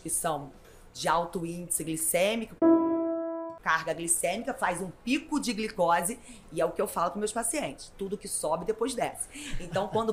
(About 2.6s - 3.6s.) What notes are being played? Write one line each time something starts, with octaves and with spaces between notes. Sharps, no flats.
E4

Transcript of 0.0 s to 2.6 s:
que são de alto índice glicêmico,